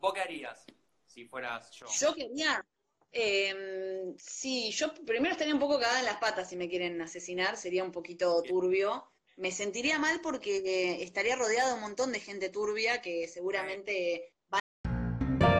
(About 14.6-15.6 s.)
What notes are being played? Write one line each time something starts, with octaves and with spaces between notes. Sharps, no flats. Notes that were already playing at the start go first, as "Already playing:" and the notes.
A#1
C2 C4
F#2 F3 A#3 D5